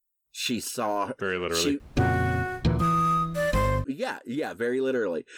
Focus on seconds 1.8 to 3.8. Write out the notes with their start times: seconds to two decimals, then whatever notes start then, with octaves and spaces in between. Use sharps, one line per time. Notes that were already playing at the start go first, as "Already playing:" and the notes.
1.97 F2 A#2 C#3 F#4
2.65 D2 A#2 E3
2.80 E3 D#6
3.35 D5
3.53 G1 C5